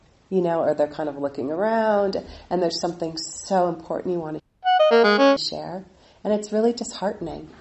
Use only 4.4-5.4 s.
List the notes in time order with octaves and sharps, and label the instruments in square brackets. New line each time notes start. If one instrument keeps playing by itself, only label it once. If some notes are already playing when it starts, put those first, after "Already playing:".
[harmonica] F#5
D#5
A#3
G#3
C#4